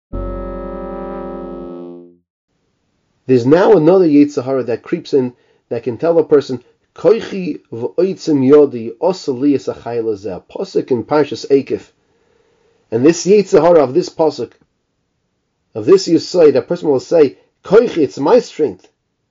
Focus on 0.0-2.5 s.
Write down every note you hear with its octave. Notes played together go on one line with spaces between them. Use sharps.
F#1 F2 F#3 G3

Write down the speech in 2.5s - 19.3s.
There's now another Yetzirah that creeps in that can tell a person, Koichi v'oitzim yodi osali esachayla Pasuk in Parshas Eikev. And this Yetzirah of this Pasuk, of this Yisai, that person will say, Koichi, it's my strength.